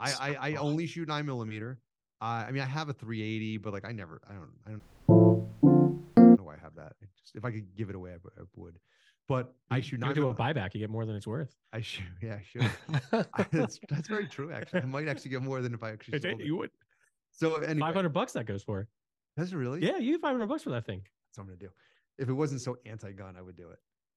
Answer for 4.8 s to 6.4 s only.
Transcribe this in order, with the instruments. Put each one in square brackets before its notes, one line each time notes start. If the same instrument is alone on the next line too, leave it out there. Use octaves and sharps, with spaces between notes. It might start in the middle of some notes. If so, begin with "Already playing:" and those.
[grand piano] A2 F3 A3 E4
D3 F3 C4 F4
[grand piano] F3 C4 F4 A#4 [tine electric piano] A#3